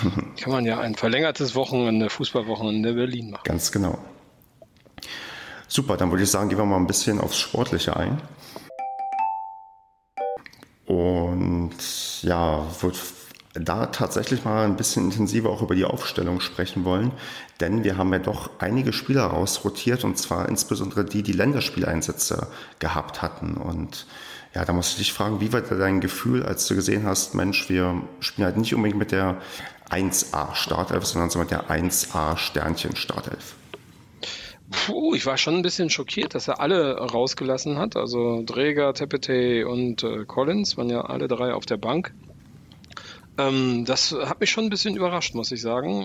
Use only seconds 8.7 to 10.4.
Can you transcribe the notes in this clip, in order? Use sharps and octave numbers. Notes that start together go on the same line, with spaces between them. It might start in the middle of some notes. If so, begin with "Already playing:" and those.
Already playing: C5 E5
G5
G5
G5
A5
B4 D5 G5